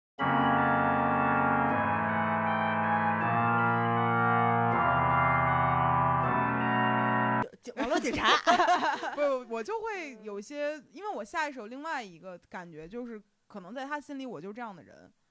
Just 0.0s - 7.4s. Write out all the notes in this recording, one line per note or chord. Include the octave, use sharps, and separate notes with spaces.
F2 C#3 F#3 A#3 C#4 B5
A5
G#2 E3 A3 G#5
F#5
G5
G#5
A#2 F3 A#3 A5
B5
F#5
E2 C3 E3 F5
F5
F#5
B2 F#3 A3 C#4 A5
A#5
A#5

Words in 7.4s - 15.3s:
就网络警察，不，我就会有一些，因为我下一首另外一个感觉就是，可能在他心里我就是这样的人，